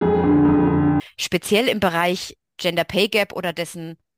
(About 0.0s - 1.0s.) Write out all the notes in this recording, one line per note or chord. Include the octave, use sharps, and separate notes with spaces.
F2 G#4
D3
F2
D3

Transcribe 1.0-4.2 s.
speziell im Bereich Gender Pay Gap oder dessen